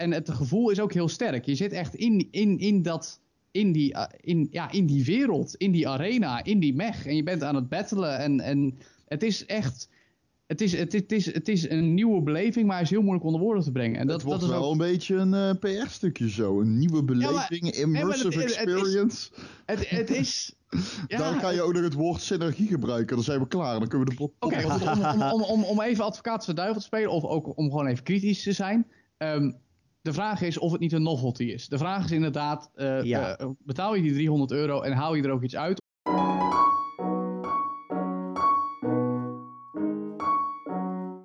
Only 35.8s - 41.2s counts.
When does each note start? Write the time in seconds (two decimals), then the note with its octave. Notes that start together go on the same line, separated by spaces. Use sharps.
36.06 D#3 F#3 C#4 B5
36.18 G#5
36.29 G#5
36.41 B5
36.52 C#6
36.99 F#3 B3 D#4
37.44 C#6
37.90 F#3 C#4
38.36 C#6
38.82 B2 B3 D#4
39.74 D#3 G#3 D#4
40.20 C#6
40.66 F#3 C#4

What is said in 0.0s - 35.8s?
En het gevoel is ook heel sterk. Je zit echt in, in, in, dat, in, die, uh, in, ja, in die wereld, in die arena, in die mech. En je bent aan het battelen. En, en het is echt. Het is, het, het, is, het is een nieuwe beleving, maar hij is heel moeilijk onder woorden te brengen. En dat, het wordt dat is wel ook, een beetje een eh, PR-stukje zo. Een nieuwe beleving, immersive het- het is- experience. het, het is. Ja, Dan ga je ook nog het woord synergie gebruiken. Dan zijn we klaar. Dan kunnen we de pot. Oké, om, om, om, om, even advocaat van duivel te spelen, of ook om gewoon even kritisch te zijn. Ehm, de vraag is of het niet een novelty is. De vraag is inderdaad, eh, Ja. eh, betaal je die 300 euro en haal je er ook iets uit?